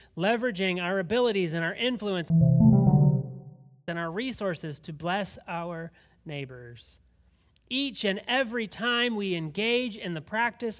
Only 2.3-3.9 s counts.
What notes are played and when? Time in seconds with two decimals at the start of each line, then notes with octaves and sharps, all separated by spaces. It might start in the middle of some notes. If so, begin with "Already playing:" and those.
Already playing: E3
2.41 C3
2.60 C3 A3
2.73 G3
2.86 D3 F#3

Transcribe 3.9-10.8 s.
and our resources to bless our neighbors. Each and every time we engage in the practice